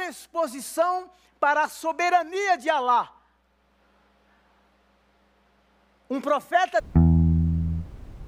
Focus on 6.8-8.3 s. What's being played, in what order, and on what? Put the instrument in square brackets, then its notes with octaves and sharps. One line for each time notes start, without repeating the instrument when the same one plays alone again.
[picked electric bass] E2